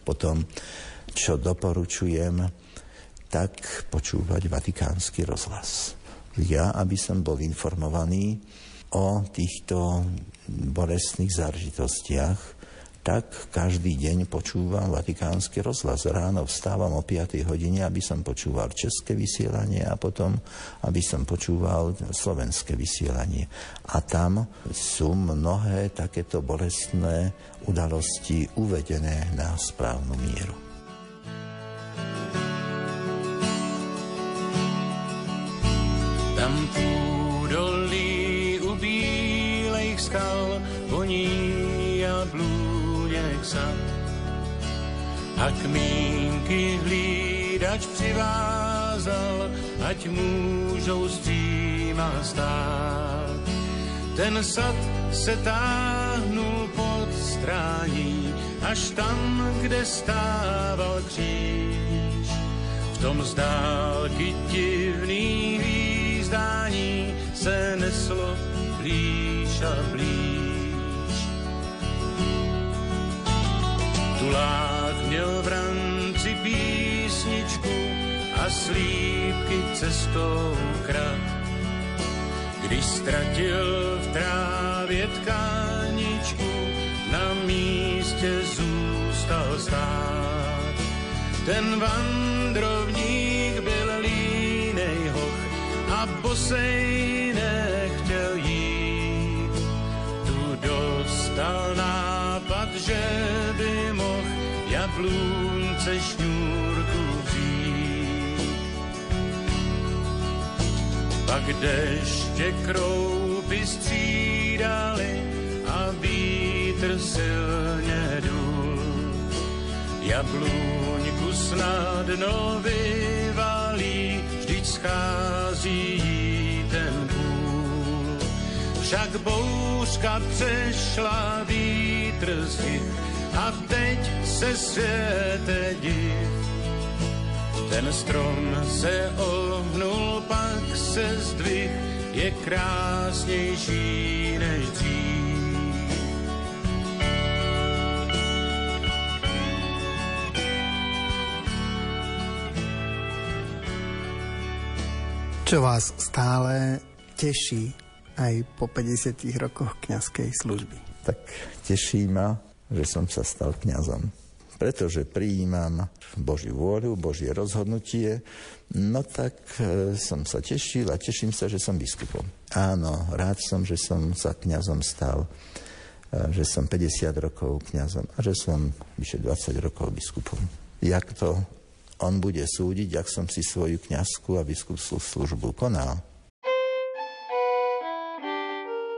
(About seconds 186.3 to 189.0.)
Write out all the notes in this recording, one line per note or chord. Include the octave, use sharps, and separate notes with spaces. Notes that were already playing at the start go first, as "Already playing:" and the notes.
C5
A5
B4 F#5
E4
D4 G4
A#4